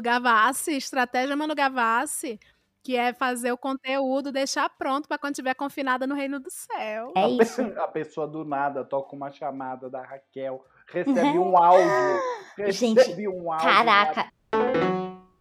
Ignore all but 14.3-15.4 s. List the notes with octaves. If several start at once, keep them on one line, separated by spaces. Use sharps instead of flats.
A3
B3
C4
E3
F#3